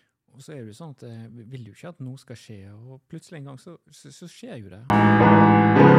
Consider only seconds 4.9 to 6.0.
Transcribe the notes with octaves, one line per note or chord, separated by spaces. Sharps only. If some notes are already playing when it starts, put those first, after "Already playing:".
Already playing: A1 G#2 E3
A1 G#2 E3
C#3 F3 G#3 B3